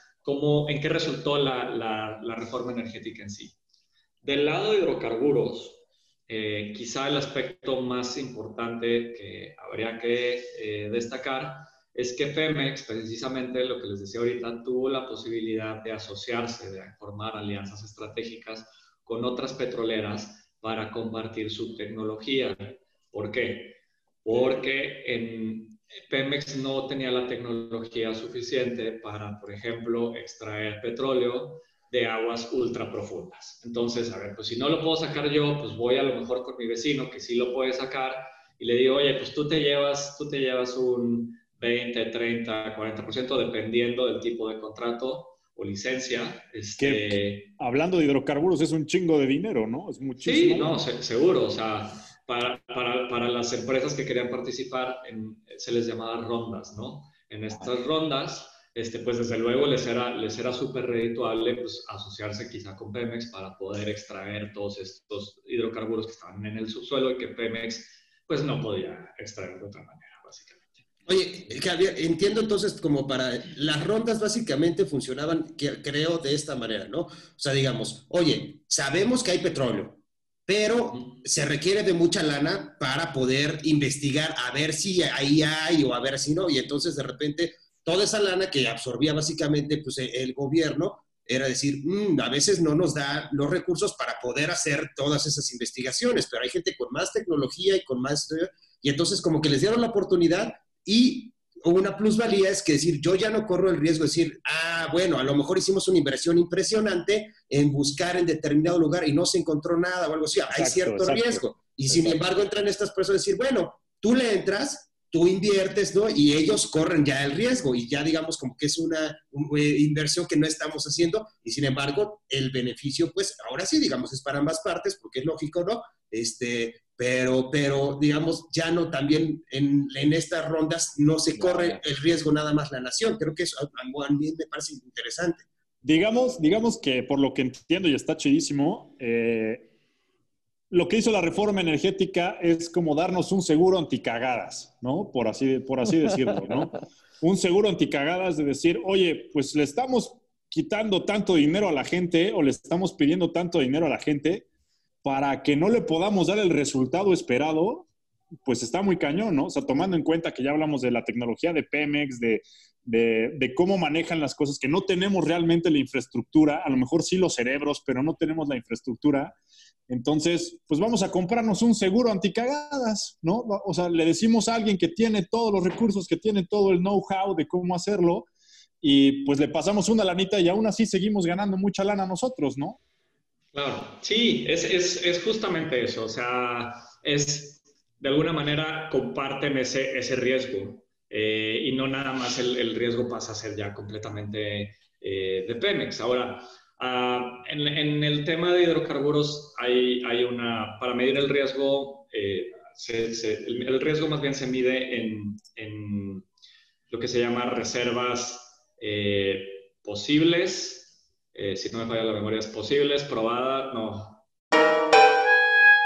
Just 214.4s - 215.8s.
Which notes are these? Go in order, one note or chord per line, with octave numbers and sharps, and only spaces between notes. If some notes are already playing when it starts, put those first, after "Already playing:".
E3 D#4 A#4
A4 B4 G5
G#5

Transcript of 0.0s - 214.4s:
cómo, en qué resultó la reforma energética en sí. Del lado de hidrocarburos, eh, quizá el aspecto más importante que habría que eh, destacar es que Femex, precisamente lo que les decía ahorita, tuvo la posibilidad de asociarse, de formar alianzas estratégicas con otras petroleras para compartir su tecnología. ¿Por qué? Porque en Pemex no tenía la tecnología suficiente para, por ejemplo, extraer petróleo de aguas ultra profundas. Entonces, a ver, pues si no lo puedo sacar yo, pues voy a lo mejor con mi vecino que sí lo puede sacar y le digo, oye, pues tú te llevas, tú te llevas un 20, 30, 40%, dependiendo del tipo de contrato o licencia. Este... hablando de hidrocarburos, es un chingo de dinero, ¿no? Es muchísimo. Sí, no, seguro. O sea, para, para, para, las empresas que querían participar, en, se les llamaba rondas, ¿no? En estas rondas este, pues desde luego les era, les era súper redituable pues, asociarse quizá con Pemex para poder extraer todos estos hidrocarburos que estaban en el subsuelo y que Pemex pues no podía extraer de otra manera, básicamente. Oye, Javier, entiendo entonces como para las rondas básicamente funcionaban, creo, de esta manera, ¿no? O sea, digamos, oye, sabemos que hay petróleo, pero se requiere de mucha lana para poder investigar a ver si ahí hay o a ver si no, y entonces de repente toda esa lana que absorbía básicamente pues, e, el gobierno, era decir, mm, a veces no nos da los recursos para poder hacer todas esas investigaciones, pero hay gente con más tecnología y con más... Y entonces como que les dieron la oportunidad y una plusvalía es que decir, yo ya no corro el riesgo de decir, ah, bueno, a lo mejor hicimos una inversión impresionante en buscar en determinado lugar y no se encontró nada o algo así, hay cierto riesgo. Y sin embargo entran estas personas a decir, bueno, tú le entras, tú inviertes, ¿no? Y ellos corren ya el riesgo y ya digamos como que es una, eh, inversión que no estamos haciendo y sin embargo el beneficio, pues ahora sí, digamos, es para ambas partes porque es lógico, ¿no? Este, pero, pero digamos, ya no también en, en estas rondas no se corre el riesgo nada más la nación. Creo que eso a mí me parece interesante. Digamos, digamos que por lo que entiendo y está chidísimo, eh, lo que hizo la reforma energética es como darnos un seguro anticagadas, ¿no? Por así, por así decirlo, ¿no? Un seguro anticagadas de decir, oye, pues le estamos quitando tanto dinero a la gente o le estamos pidiendo tanto dinero a la gente para que no le podamos dar el resultado esperado, pues está muy cañón, ¿no? O sea, tomando en cuenta que ya hablamos de la tecnología de Pemex, de, de, de, cómo manejan las cosas, que no tenemos realmente la infraestructura, a lo mejor sí los cerebros, pero no tenemos la infraestructura. Entonces, pues vamos a comprarnos un seguro anticagadas, ¿no? O sea, le decimos a alguien que tiene todos los recursos, que tiene todo el know-how de cómo hacerlo, y pues le pasamos una lanita y aún así seguimos ganando mucha lana nosotros, ¿no? Claro, sí, es, es, es justamente eso, o sea, es de alguna manera comparten ese, ese riesgo eh, y no nada más el, el, riesgo pasa a ser ya completamente eh, de Pemex. Ahora, Uh, en, en, el tema de hidrocarburos hay, hay una, para medir el riesgo, eh, se, se, el, el, riesgo más bien se mide en, en lo que se llama reservas eh, posibles, eh, si no me falla la memoria, es posibles, probadas, no,